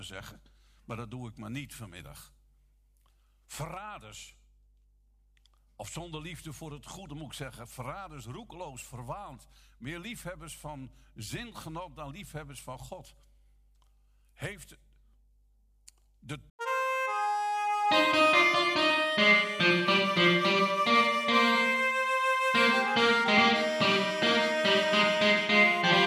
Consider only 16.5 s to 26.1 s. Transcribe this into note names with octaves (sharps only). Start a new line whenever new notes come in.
A#4
C5
G#4
D#4 C5
D#4 D#5
F4 D5
F4 D5
D#4 D#5
G#3 D5
F3
G3
F3
G3
A#3
A#3 C5
A#3
G4
G#4
A#3 A#4
G#3 G4
A#3
D#4
G3
A#3
G3
G#3
G#3
G#3 F4
F3 G4
G3 F4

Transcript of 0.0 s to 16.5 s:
zeggen. Maar dat doe ik maar niet vanmiddag verraders. Of zonder liefde voor het goede moet ik zeggen. Verraders, roekeloos, verwaand. Meer liefhebbers van zingenot dan liefhebbers van God. Heeft de